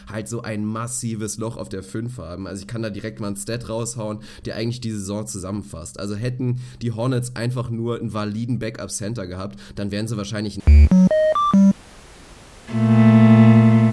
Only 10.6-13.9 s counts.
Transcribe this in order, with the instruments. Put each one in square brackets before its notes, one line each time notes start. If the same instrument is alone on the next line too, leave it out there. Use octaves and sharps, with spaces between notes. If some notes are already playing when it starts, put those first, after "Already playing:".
[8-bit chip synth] D2
F#3
D#5
D6
G3
[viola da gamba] A#2 A3